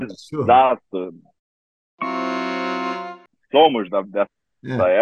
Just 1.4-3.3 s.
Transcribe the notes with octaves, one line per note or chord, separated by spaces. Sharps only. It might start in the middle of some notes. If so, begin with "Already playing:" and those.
F#3 C4 E4 F4 C5 C#6